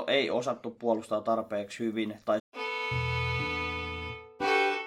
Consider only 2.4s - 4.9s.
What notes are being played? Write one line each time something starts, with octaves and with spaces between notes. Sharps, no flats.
B3 A4
E2 B2
E2 A#2 D4
D4 F#4 G4 A4 B4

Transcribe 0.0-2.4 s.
ei osattu puolustaa tarpeeksi hyvin, tai